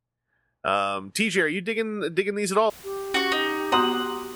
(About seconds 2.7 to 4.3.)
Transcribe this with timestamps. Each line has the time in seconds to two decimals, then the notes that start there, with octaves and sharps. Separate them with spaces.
2.84 G4
3.14 C#4 F#4 C#6
3.32 D#4
3.72 B3 F#4 F#5 A#5 C6 D#6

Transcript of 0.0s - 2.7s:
Um, TJ, are you digging digging these at all?